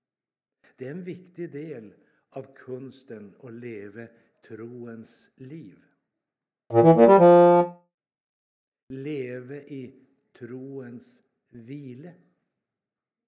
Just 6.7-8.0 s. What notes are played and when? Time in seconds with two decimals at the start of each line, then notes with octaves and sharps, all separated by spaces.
6.71 A#2
6.83 E3
6.95 A#2
7.07 G3
7.19 F3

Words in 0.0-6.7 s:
Det är en viktig del av konsten att leva troens liv.